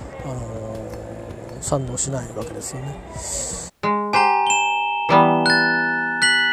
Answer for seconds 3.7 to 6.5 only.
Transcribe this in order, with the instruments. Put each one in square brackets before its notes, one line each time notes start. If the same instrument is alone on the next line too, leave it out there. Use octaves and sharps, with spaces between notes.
[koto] G#3
[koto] G4 C5 [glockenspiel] G#5 A#5
[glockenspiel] E7 G7
[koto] E3 G3 B3
[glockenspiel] F#6 A6
F#6 B6 F#7